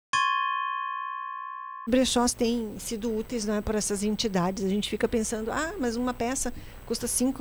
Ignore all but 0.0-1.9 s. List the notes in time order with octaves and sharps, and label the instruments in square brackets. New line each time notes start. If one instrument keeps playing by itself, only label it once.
[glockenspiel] C6 C#6 G#6 A6 D#7 G7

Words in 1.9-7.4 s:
brechós têm sido úteis não é, para essas entidades, a gente fica pensando, ah, mas uma peça custa cinco